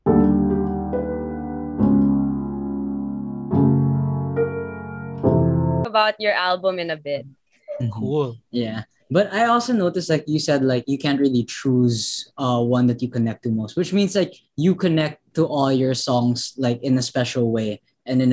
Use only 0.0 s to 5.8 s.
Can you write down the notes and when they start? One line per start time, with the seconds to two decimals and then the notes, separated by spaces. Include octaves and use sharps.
0.06 D#2 D3 G3 A4
0.50 G4
0.93 B4
1.78 C#2 B2 G#3 C#4
3.51 F#2 C#3 F#3 A3
4.36 A#4
5.23 F2 C3 E3